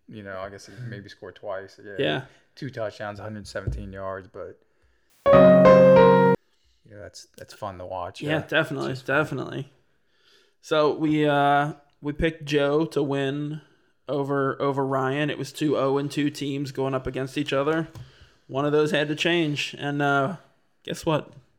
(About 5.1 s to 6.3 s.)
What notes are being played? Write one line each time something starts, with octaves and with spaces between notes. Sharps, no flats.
C#5
C#3 F#3 C4 F#4 D#5
C5
A#4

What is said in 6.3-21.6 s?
you know, that's that's fun to watch. Yeah, definitely, definitely. So we uh we picked Joe to win over over Ryan. It was two zero and 2 teams going up against each other. One of those had to change and uh guess what?